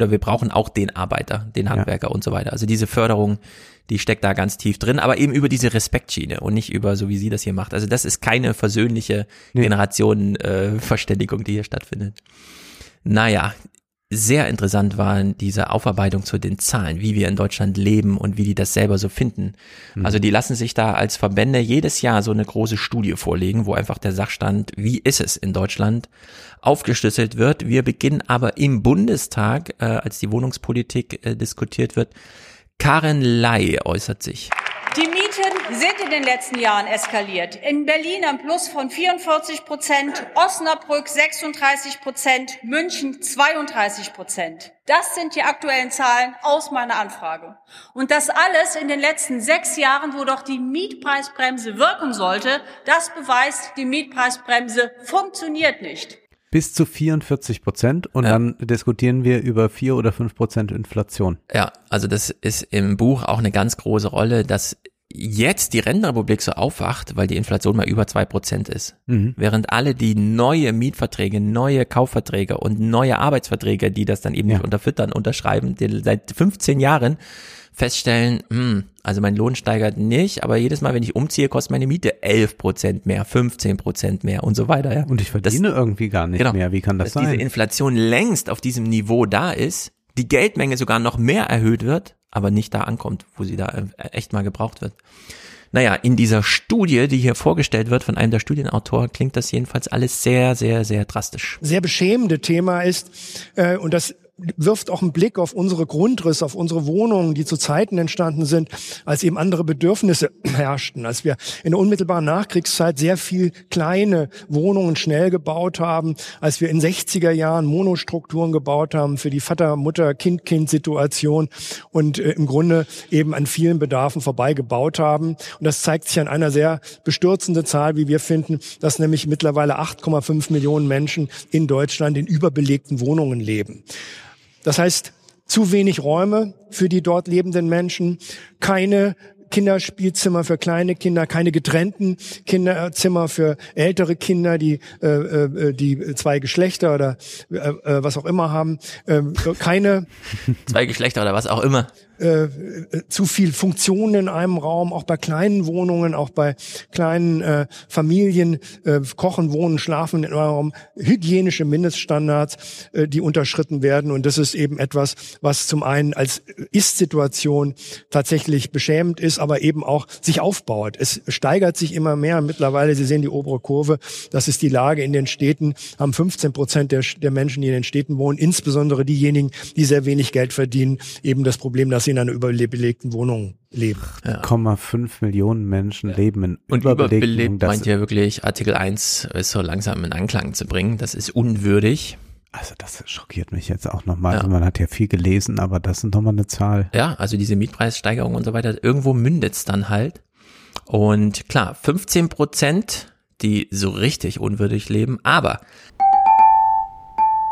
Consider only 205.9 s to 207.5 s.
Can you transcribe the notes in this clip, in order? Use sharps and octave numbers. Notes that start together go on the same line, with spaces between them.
G5
G#5
A5
A5
A5